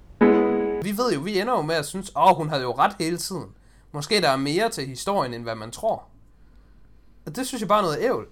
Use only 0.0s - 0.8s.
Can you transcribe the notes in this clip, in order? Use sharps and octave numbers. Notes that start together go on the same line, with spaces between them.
G#3 B3 E4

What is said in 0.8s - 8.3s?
Vi ved jo, vi ender jo med at synes, åh, oh, hun havde jo ret hele tiden. Måske der er mere til historien, end hvad man tror. Og det synes jeg bare er noget ævl.